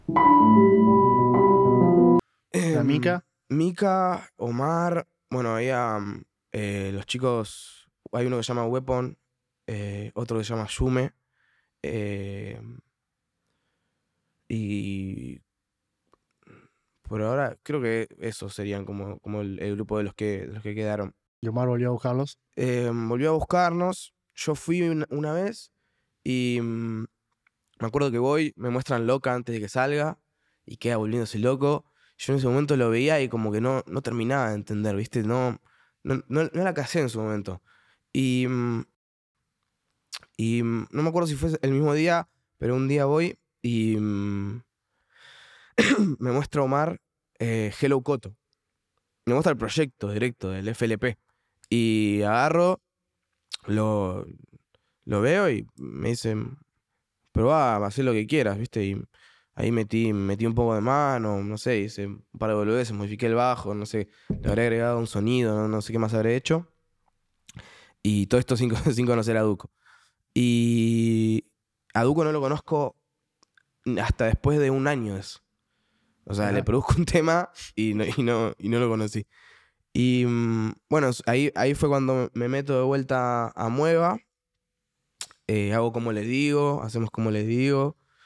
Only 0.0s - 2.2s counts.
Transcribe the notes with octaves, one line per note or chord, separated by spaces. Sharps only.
E3
B5
D4
A2
G3
A2
C2
B2
B2
C2 B5
C2
B2
F3
B3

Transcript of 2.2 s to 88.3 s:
¿La Em, Mica? Mika, Omar, bueno, había mm, eh, los chicos, hay uno que se llama Weapon, eh, otro que se llama Yume, eh, y por ahora creo que esos serían como, como el, el grupo de los que, de los que quedaron. Y Omar volvió a buscarlos. Eh, volvió a buscarnos, yo fui una, una vez y mm, me acuerdo que voy, me muestran loca antes de que salga y queda volviéndose loco. Yo en ese momento lo veía y como que no, no terminaba de entender, ¿viste? No, no, no, la casé en su momento. Y, mm, y mm, no me acuerdo si fue el mismo día, pero un día voy y mm, me muestra Omar eh, Hello Coto. Me muestra el proyecto directo del FLP. Y agarro, lo, lo veo y me dicen, probá, haz lo que quieras, ¿viste? Y Ahí metí, metí un poco de mano, no sé, hice un par de boludeces, modifiqué el bajo, no sé, le habré agregado un sonido, no, sé qué más habré hecho. Y todo esto sin, conocer a Duco. Y a Duco no lo conozco hasta después de un año eso. O sea, le produzco un tema y no, y no, y no lo conocí. Y mm, bueno, ahí, ahí fue cuando me meto de vuelta a Mueva. Eh, hago como les digo, hacemos como les digo.